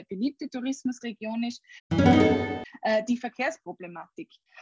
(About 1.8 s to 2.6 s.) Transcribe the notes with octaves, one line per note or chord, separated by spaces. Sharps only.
E3
C#4
B3
D#4
A4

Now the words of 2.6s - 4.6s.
äh, die Verkehrsproblematik